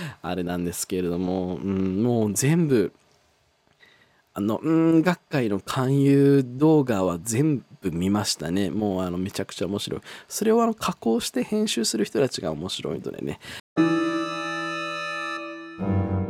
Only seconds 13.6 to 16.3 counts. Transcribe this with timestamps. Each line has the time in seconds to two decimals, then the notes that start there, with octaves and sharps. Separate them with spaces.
13.77 E3 D5 D#6 E6
15.79 F#1 G2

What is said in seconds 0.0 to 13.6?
あれなんですけれども、うん、もう全部、あの、うん、学会の勧誘動画は全部見ましたね。もうあの、めちゃくちゃ面白い。それをあの、加工して編集する人たちが面白いのでね、